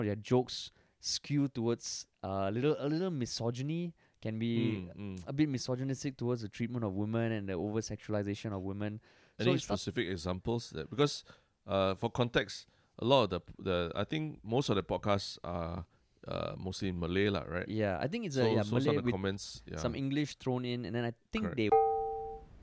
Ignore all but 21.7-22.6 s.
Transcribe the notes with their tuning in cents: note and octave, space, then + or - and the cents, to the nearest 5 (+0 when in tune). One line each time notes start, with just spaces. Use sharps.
A4 +30 G5 +0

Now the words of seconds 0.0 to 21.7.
their jokes skew towards uh, a little a little misogyny can be Mm, mm. a bit misogynistic towards the treatment of women and the over sexualization of women. Any start- specific examples that because uh, for context, a lot of the the I think most of the podcasts are uh, mostly in Malay, lah, right? yeah, I think it's So, a yeah, so Malay of the with comments, yeah, some English thrown in, and then I think Correct. they